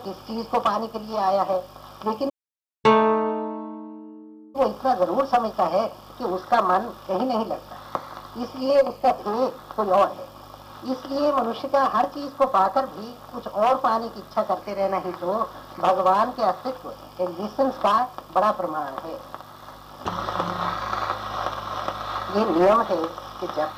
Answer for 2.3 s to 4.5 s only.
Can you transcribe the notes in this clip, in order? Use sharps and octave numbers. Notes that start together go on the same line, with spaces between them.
A3 D#4